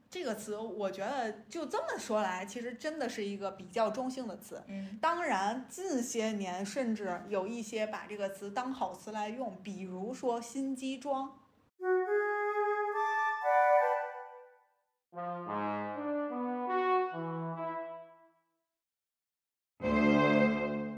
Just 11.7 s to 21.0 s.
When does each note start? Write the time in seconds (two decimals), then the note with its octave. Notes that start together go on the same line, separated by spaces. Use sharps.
11.80 F#4
12.06 G#4
12.92 A5 D6
13.42 D5 F#5 B5
13.80 B4 G5 A5
15.14 F3
15.46 G#2
15.95 D4
16.30 B3
16.67 F#4
17.13 E3
17.54 E4
19.83 D2 C5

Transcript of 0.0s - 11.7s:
这个词，我觉得就这么说来，其实真的是一个比较中性的词。嗯，当然，近些年甚至有一些把这个词当好词来用，比如说“心机妆”。